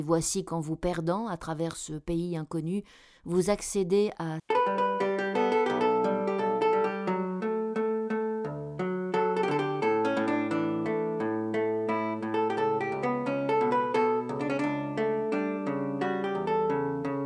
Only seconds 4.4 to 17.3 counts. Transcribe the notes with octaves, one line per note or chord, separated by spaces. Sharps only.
A4
B4
G3
B4
G3 G4
G4
B3 A4
A4
B1 G4
A4
G3
G4
B1 A4
A4
G3
G4
F#3
A3
A3
A3
D2
F#3
F#3 A4
A4
G4
D3 A4
G4
A2 A4
C#4
A2
D4
E3 D4
A3
A2
A3
A2 E4
A2
A4
G4
C#2 A4
G4
C#2
B3
C#2 C#4
A4
B2
B4
B2 A4
C#2
D4
C#4
C#2 D4
A3
G3 D4
C#3
G3 F#4
G4
E2
A4
C#3
C#3